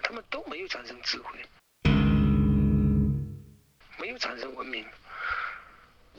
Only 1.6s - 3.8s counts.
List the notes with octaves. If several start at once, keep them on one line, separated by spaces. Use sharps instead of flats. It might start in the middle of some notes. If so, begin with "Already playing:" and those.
G1 C#2 D#3